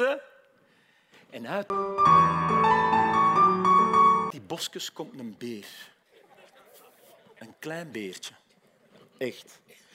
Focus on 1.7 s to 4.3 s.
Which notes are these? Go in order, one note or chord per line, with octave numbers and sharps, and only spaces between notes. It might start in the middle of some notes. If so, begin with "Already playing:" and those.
Already playing: G3 D6
D6
E2 C#6
A3 C#6
A5
B5
A2 A5
C#6
F#3 D6
C#6
A3
C#6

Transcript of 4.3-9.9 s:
die bosjes komt een beer. Een klein beertje. Echt.